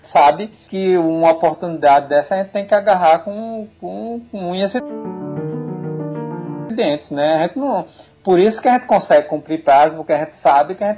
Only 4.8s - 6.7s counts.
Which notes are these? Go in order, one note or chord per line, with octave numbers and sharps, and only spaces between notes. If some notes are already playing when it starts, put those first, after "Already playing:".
Already playing: D4
A3
F#3
D3
D#3
B3
F#3
D#3
D4
A#3
F3
D3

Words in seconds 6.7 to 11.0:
dentes, né? A gente não, por isso que a gente consegue cumprir prazo, porque a gente sabe que a gente